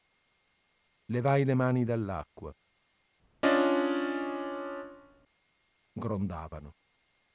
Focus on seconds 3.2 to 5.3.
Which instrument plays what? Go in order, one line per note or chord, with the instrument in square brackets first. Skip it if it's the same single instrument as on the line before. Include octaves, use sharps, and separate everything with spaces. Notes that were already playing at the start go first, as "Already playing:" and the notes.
[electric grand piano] C#4 D4 F4 D5 D#5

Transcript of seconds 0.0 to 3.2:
Levai le mani dall'acqua.